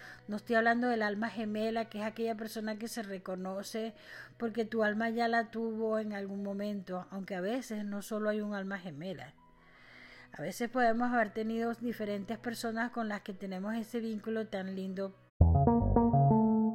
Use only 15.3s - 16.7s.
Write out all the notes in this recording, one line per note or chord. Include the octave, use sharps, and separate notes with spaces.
E2
C#3
A#3
G1
A#3
C#3
A3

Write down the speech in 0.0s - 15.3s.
No estoy hablando del alma gemela, que es aquella persona que se reconoce porque tu alma ya la tuvo en algún momento, aunque a veces no solo hay un alma gemela. A veces podemos haber tenido diferentes personas con las que tenemos ese vínculo tan lindo